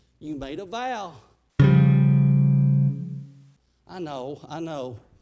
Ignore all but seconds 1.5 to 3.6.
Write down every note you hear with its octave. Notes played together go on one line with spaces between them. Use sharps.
C#3 F3 G3